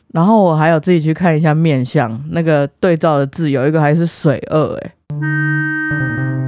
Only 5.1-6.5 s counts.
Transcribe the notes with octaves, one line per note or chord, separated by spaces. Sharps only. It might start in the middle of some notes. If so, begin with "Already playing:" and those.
Already playing: D3
D#4
D3
C3
A#2
C3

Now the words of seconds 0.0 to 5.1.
然后我还有自己去看一下面相，那个对照的字有一个还是水二，哎。